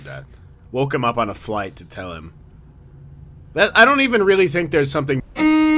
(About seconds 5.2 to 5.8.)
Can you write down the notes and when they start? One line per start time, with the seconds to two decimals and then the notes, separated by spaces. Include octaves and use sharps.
5.36 D#4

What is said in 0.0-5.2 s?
that. Woke him up on a flight to tell him. That I don't even really think there's something